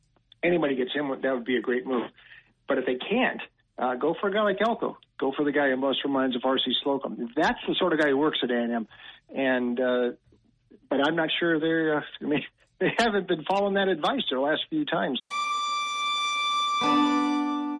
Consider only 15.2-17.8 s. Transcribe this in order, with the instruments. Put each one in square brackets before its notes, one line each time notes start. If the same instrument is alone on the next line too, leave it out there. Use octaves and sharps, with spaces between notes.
[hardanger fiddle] D6
[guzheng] B3 D4 D5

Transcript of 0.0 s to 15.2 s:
anybody gets him, that would be a great move. But if they can't, uh, go for a guy like Elko. Go for the guy who most reminds of R.C. Slocum. That's the sort of guy who works at A&M. And uh, but I'm not sure they're. Uh, I mean, they haven't been following that advice the last few times.